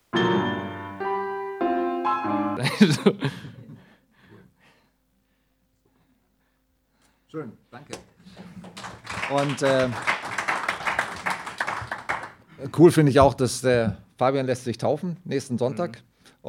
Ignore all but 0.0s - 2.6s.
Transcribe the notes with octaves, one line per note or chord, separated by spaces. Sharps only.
D2 A#2 F3 F#3 A6 G7
G2
G4 B5
C4 F4
G#5 C6 E6
G#2 D4